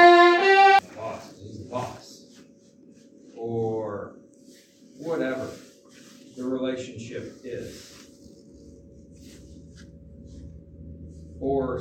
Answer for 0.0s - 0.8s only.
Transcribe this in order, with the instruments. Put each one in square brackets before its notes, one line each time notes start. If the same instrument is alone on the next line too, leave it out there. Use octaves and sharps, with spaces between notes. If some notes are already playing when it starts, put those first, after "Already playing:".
Already playing: [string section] F4
G4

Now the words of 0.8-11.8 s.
to my boss he's the boss. Or whatever the relationship is. Or